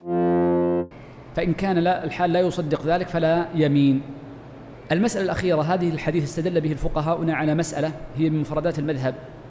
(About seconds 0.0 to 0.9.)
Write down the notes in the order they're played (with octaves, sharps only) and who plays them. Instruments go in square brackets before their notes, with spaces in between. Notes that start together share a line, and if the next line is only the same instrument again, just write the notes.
[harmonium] F2 F3